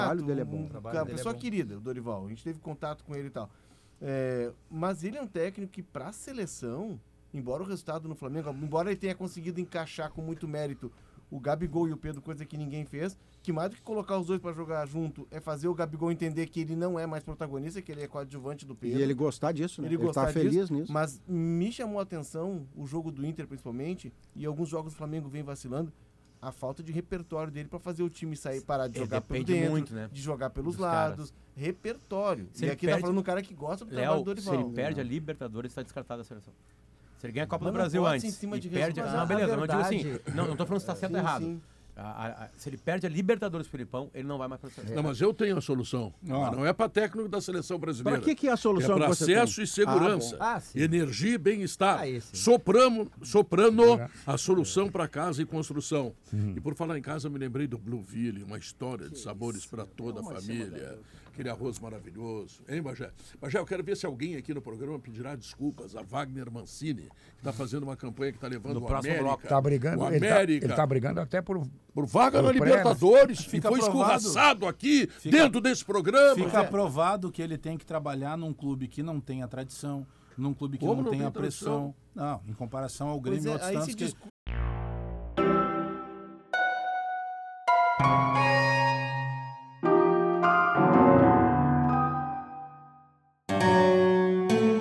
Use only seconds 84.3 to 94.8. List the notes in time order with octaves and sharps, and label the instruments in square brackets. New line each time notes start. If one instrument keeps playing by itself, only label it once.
[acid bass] A#1
[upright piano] E3 G3 E6 [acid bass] C4
[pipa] F#5
F5 B5
[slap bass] C3 [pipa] G#3 C#6
[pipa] G#4 C#5 [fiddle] G#5 A#5
[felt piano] F3 D#4 G4
F5 C6 D6 D#6 F6
D3 E3 F#3 B3
F2 A#2 F#3 C4 C#4 C6
E2 D3 E3 B3
G5 D#6
[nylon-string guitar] G2
F#3
A3